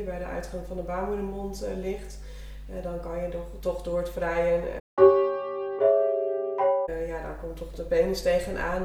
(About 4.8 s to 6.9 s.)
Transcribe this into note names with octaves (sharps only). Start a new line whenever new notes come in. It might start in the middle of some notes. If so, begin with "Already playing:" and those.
G4 C#5 G#5 C#6
G#4 C#5 E5
C#5 G5 B5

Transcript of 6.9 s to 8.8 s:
ja, daar komt toch de penis tegenaan.